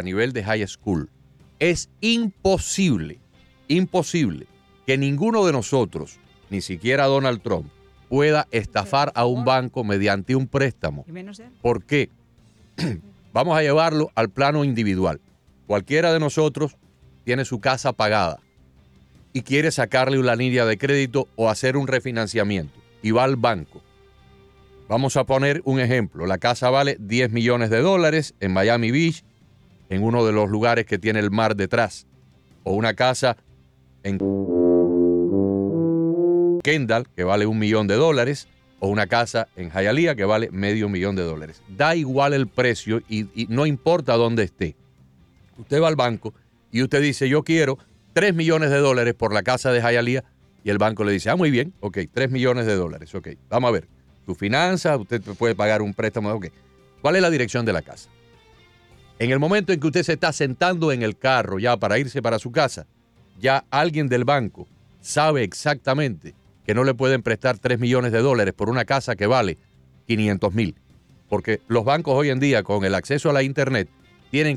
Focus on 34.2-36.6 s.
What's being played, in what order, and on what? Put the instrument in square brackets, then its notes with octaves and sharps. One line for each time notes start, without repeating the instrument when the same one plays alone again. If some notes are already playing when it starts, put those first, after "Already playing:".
Already playing: [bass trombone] G2
F2
F2
G2
E3
F3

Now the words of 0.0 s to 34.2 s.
nivel de high school. Es imposible, imposible que ninguno de nosotros, ni siquiera Donald Trump, pueda estafar a un banco mediante un préstamo. ¿Por qué? Vamos a llevarlo al plano individual. Cualquiera de nosotros tiene su casa pagada y quiere sacarle una línea de crédito o hacer un refinanciamiento y va al banco Vamos a poner un ejemplo. La casa vale 10 millones de dólares en Miami Beach, en uno de los lugares que tiene el mar detrás. O una casa en